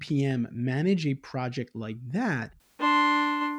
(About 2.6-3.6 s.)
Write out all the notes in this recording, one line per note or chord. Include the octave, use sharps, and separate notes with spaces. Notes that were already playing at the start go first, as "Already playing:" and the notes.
D4 C6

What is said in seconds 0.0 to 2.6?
PM manage a project like that